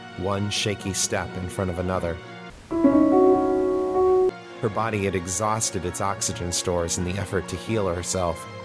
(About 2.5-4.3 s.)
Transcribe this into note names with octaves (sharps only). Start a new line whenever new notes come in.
E4
C#4
D#4
F#4
F#4
F#4